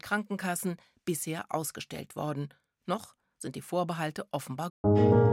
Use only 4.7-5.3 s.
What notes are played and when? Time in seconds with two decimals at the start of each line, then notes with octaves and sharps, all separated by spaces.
4.84 G#2 G#3
4.97 A#2 A#3
5.12 A#2 A#3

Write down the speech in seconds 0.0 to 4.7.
Krankenkassen bisher ausgestellt worden. Noch sind die Vorbehalte offenbar